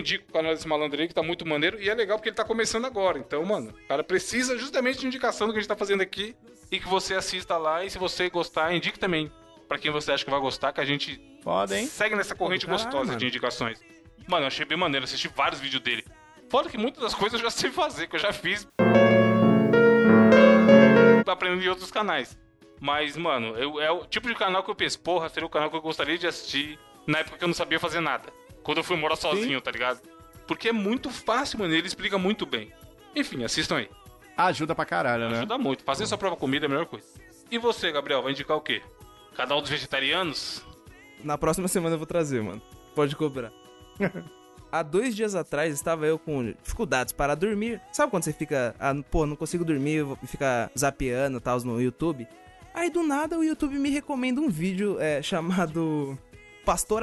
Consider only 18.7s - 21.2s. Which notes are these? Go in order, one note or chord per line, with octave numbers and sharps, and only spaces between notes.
A#2 F#3 A3 C5
C#5
C#5
C#3 F3 A3
A#4
A2 F#3 A3
C5
C#5
C#3 F#3 A3 C#5
C5
A#4